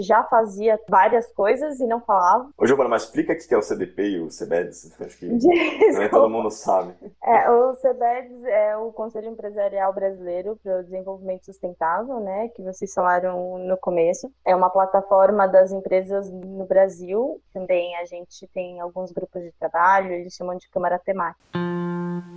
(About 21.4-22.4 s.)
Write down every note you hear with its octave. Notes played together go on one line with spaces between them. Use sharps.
F3